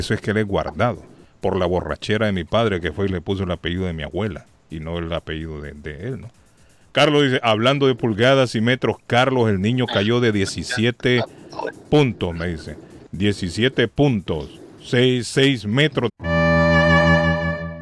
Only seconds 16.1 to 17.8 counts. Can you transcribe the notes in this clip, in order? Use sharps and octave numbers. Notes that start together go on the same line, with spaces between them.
E2 D5